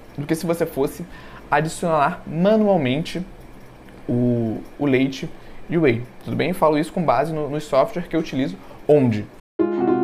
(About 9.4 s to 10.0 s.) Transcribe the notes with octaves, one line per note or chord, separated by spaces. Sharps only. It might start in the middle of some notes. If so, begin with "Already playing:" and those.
G#3 F4
C3 F#4
F4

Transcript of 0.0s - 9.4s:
do que se você fosse adicionar manualmente o, o leite e whey. Tudo bem? falo isso com base no, nos softwares que eu utilizo, onde